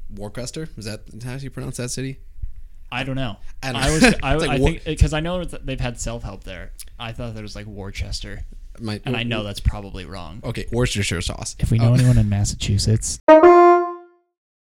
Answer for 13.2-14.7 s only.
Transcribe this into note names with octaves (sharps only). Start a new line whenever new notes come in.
D#4
F4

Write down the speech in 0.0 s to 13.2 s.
Warchester was that how do you pronounce that city? I don't know. I don't I was. I, like I war- think uh, because I know that they've had self help there. I thought there was like Worcester, My, and I know that's probably wrong. Okay, Worcestershire sauce. If we know Oh, anyone in Massachusetts,